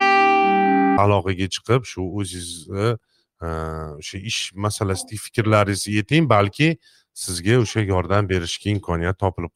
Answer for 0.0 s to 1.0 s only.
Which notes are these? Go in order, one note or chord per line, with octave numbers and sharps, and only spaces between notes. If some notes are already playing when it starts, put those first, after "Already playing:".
Already playing: A#3 C#4 G4
D#4
G3
C#4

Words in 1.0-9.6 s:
aloqaga chiqib shu o'zingizni o'sha ish masalasidagi fikrlaringizni ayting balki sizga o'sha yordam berishga imkoniyat topilib